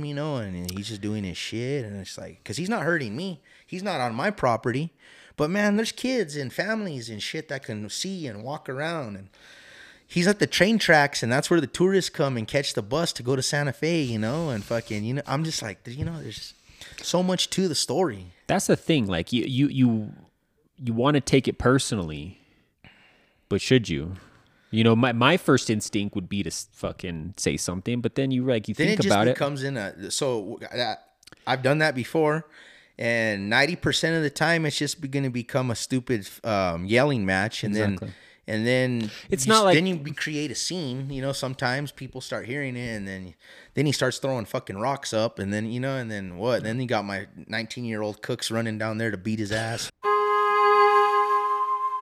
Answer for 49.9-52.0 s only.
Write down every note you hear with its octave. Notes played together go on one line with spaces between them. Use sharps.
G#4 C6